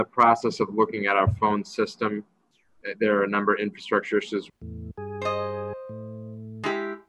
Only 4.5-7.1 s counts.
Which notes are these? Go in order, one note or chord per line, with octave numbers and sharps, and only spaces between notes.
E2 A2
G2 G#4
C5 D#5
A2
G#3 E4 G4